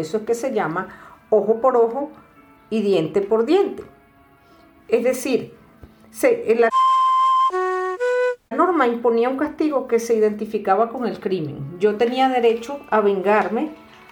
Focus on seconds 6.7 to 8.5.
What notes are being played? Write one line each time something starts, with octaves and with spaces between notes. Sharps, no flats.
C6
F#4
B4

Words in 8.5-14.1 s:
norma imponía un castigo que se identificaba con el crimen. Yo tenía derecho a vengarme